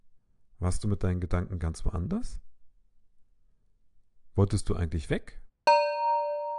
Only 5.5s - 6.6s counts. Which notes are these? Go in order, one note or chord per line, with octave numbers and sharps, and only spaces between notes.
D5 A#5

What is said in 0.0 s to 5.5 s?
Warst du mit deinen Gedanken ganz woanders? Wolltest du eigentlich weg?